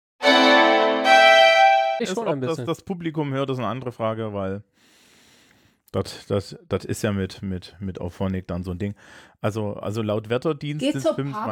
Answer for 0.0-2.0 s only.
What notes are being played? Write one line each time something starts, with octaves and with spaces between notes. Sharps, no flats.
A3 C4 E4 A4 D5 F#5
E5 G5